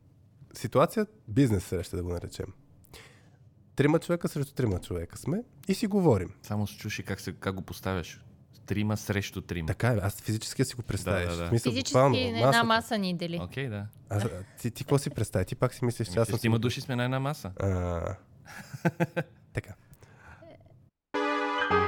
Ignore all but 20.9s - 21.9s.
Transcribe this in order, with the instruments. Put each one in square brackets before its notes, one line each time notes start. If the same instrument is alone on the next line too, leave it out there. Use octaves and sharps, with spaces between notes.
[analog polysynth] D4 G#4 B4
[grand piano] G6 F#7
[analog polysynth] F#2 G4 [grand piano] G#4 G#5 D#6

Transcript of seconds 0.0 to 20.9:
Ситуация, бизнес среща да го наречем. Трима човека срещу трима човека сме и си говорим. Само се чуши как, се, как го поставяш. Трима срещу трима. Така е, аз физически си го представяш. Да, да, да. Смисъл, Физически буквално, на една масата. маса ни дели. Окей, да. А, ти, ти какво си представи? Ти пак си мислиш, че аз съм... Мислиш, си- има души сме на една маса. А, така.